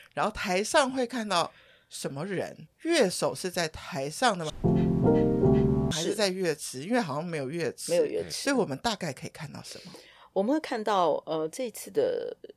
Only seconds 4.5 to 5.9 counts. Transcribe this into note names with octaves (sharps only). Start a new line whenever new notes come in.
D2 C3 F3
C3 G3 A#3 D#4 A#4
D2 C3 G3